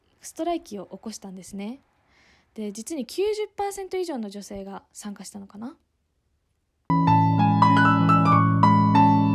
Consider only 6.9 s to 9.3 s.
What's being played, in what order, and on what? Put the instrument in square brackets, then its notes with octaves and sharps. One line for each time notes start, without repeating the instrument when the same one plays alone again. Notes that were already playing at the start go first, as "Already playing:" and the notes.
Already playing: [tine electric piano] E3 C#4 [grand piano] B5
[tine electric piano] A2 [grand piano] A5
[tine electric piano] G#3 [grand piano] G#5
[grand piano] B5
[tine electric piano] C#4
[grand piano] F#6
E6
[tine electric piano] E3
[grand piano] E6
D6
[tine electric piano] A2 [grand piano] C#6
[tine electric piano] G#3 [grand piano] B5
[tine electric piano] C#4 [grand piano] A5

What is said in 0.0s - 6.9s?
ストライキを起こしたんですね。で実に90%以上の女性が参加したのかな？